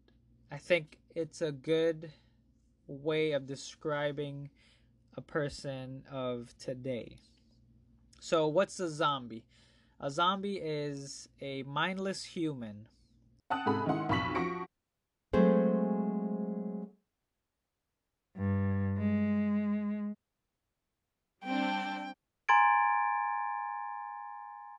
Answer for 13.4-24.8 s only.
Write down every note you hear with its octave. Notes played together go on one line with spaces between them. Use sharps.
F#5 G5 A5 D#6 F#6
G#2 C3 G#4 A4 B5 F#6
D#3 G#3 C#4 E4 F#5 C6
B1 F2 B5 C#6 B6 F#7
F3 F#4 C#6 A#6 C#7 D7
F#3 G#3 A3 C4 G#4 C5
G2
G#3
G3 C4 D4 G5
G#5 A#5 C6 G#6 A6 D7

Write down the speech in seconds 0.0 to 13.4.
I think it's a good way of describing a person of today. So, what's a zombie? A zombie is a mindless human